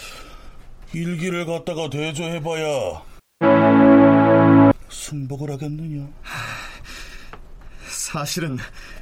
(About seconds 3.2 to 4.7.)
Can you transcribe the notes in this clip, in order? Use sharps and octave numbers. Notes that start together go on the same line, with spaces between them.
A2 E3 C#4 E4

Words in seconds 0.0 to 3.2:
일기를 갖다가 대조해봐야